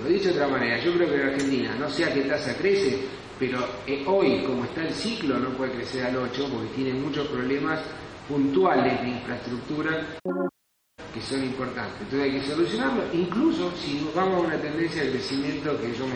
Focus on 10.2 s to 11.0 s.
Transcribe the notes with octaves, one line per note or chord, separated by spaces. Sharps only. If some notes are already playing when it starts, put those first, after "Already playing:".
F#3 C#4 F4